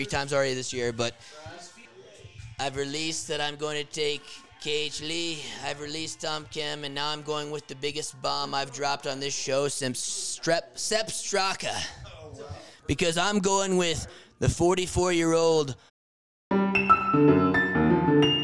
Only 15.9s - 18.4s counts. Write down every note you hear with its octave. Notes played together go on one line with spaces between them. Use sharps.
G3
E7
E6
D3
F#2
A6
D#2
F3
D3
F7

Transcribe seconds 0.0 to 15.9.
times already this year, but I've released that I'm going to take KH Lee. I've released Tom Kim, and now I'm going with the biggest bomb I've dropped on this show since Strep, Sepp Straka. Because I'm going with the 44 year old